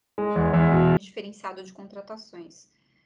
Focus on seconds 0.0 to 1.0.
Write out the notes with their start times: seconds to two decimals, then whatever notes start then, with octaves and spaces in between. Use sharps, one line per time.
0.18 G#3
0.36 E2
0.53 E2
0.72 B2